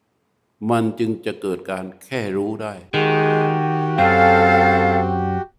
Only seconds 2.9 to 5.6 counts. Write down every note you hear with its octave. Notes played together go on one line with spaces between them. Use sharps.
D#3 G#3 F#4 G4
F#2 C4 A4 F5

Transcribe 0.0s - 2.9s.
มันจึงจะเกิดการแค่รู้ได้